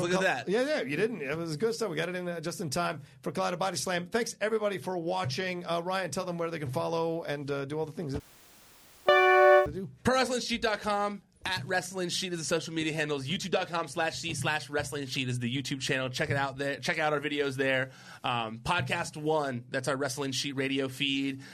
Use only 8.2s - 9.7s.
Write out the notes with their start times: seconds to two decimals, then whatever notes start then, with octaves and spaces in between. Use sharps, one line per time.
9.08 F#4 D5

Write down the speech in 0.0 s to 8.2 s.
Look at that. Yeah, yeah, you didn't. It was good stuff. We got it in uh, just in time for Collider Body Slam. Thanks, everybody, for watching. Uh, Ryan, tell them where they can follow and uh, do all the things that